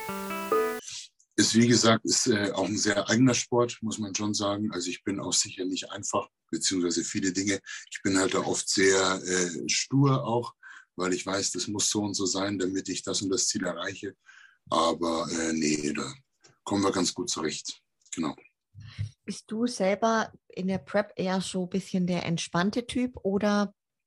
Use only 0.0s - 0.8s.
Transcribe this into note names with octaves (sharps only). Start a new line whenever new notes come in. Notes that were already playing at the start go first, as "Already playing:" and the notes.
Already playing: A4
G3
E4
B3 A4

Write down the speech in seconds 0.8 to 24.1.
ist, wie gesagt, ist äh, auch ein sehr eigener Sport, muss man schon sagen. Also ich bin auch sicher nicht einfach, beziehungsweise viele Dinge. Ich bin halt da oft sehr äh, stur auch, weil ich weiß, das muss so und so sein, damit ich das und das Ziel erreiche. Aber äh, nee, da kommen wir ganz gut zurecht. Genau. Bist du selber in der Prep eher so ein bisschen der entspannte Typ oder